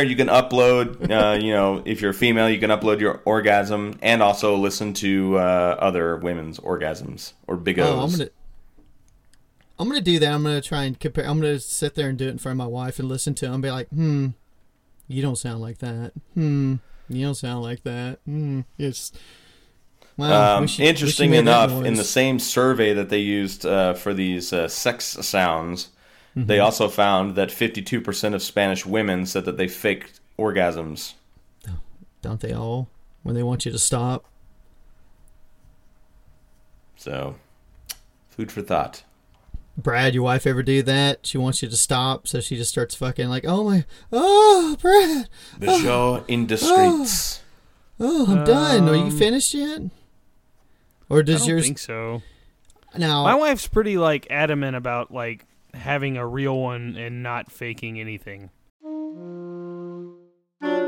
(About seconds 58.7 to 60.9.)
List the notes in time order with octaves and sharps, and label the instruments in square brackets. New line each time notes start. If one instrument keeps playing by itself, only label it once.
[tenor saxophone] D#4
F3
[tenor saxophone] F#3 [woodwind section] D4 [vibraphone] F4 C#5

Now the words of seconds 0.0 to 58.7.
You can upload. Uh, you know, if you're a female, you can upload your orgasm and also listen to uh, other women's orgasms or big O's. Oh, I'm gonna. I'm gonna do that. I'm gonna try and compare. I'm gonna sit there and do it in front of my wife and listen to it and be like, "Hmm, you don't sound like that. Hmm, you don't sound like that. Hmm, it's." Wow. Um, wish you- wish you interesting enough, in the same survey that they used uh, for these uh, sex sounds, Mm-hmm. they also found that 52% of Spanish women said that they faked orgasms. don't they all when they want you to stop? So, food for thought. Brad, your wife ever do that? She wants you to stop, so she just starts fucking like, "Oh my, oh Brad, The show in the streets. oh I'm done. Are you Um, finished yet?" Or I does don't yours think so. now? My wife's pretty like adamant about like having a real one and not faking anything.